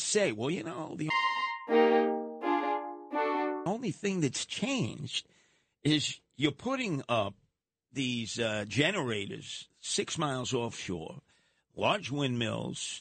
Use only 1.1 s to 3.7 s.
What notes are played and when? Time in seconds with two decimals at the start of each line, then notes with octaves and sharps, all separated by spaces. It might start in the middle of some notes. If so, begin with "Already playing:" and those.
Already playing: A#5 C6
1.70 A#3 D#4 G4
2.42 D4 F4 G#4
3.13 D4 F#4 A4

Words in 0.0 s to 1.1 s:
say, well, you know, the